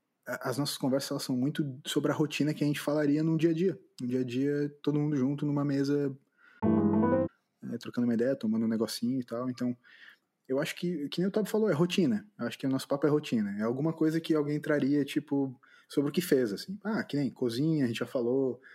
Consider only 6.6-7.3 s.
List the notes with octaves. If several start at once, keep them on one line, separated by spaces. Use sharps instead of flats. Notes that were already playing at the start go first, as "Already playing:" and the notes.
G2 E3 A3
G#3
A3
B3
C4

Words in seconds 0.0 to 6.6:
as nossas conversas são muito sobre a rotina que a gente falaria no dia a dia. No dia a dia, todo mundo junto numa mesa